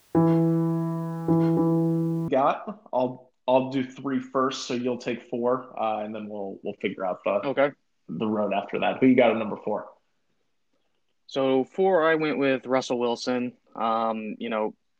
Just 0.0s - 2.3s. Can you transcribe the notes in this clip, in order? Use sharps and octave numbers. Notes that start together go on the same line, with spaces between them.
E3
E3
E3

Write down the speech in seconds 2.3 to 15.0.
got? I'll I'll do three first, so you'll take four, uh, and then we'll we'll figure out the okay the road after that. Who you got at number four? So four, I went with Russell Wilson. Um, you know,